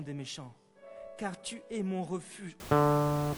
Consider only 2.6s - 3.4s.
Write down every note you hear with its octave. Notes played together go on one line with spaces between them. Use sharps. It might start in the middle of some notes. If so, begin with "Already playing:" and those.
D3